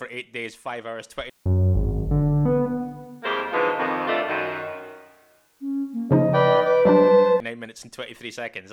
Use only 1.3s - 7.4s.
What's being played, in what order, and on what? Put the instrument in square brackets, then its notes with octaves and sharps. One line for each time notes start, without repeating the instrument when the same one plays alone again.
[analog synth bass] F#2
G#1
D3
B3
[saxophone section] F2 G3 G#3 A#3 E4 C5
B2 D3 E3 F3 G#3 D#4
F2 D#3
G2 G3 A3 F4 D5
F#2 D#3
[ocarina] C#4
A#3
[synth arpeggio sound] C#3 F3 D#4 [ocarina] D#5
[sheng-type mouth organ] B4 D5 G5
[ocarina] B4 [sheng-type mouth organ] D6
[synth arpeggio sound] F#3 G3 D4 [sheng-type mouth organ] C5 A5